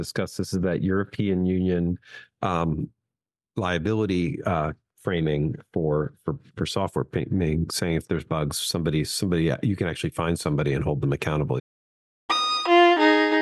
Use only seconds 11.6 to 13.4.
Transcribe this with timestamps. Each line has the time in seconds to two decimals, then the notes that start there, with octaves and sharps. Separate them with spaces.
12.30 D#6
12.68 F4
12.99 D#4 G#4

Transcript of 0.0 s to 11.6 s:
discuss. This is that European Union um, liability uh, framing for for for software meaning saying if there's bugs, somebody somebody you can actually find somebody and hold them accountable,